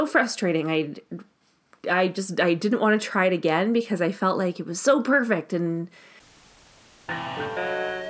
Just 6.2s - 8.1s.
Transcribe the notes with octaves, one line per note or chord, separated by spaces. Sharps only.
A2 C3 E3 A6 A#6
G2 A4 G6
F#3 D#5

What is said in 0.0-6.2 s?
frustrating. I I just I didn't want to try it again because I felt like it was so perfect and